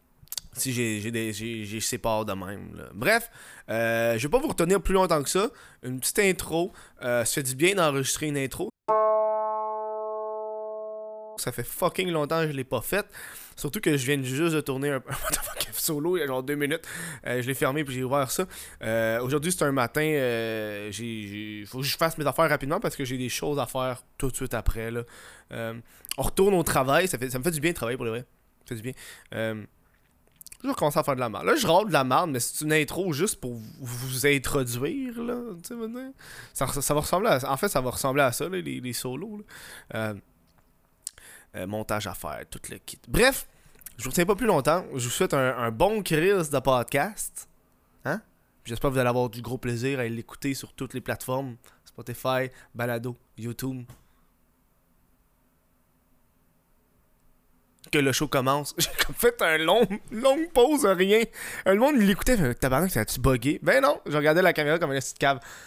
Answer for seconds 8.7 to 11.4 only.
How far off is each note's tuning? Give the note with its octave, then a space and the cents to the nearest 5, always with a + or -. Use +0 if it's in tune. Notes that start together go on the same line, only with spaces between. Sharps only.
A3 -30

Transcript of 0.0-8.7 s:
Si j'ai sépare de même. Bref, euh, je vais pas vous retenir plus longtemps que ça. Une petite intro. Euh, ça fait du bien d'enregistrer une intro.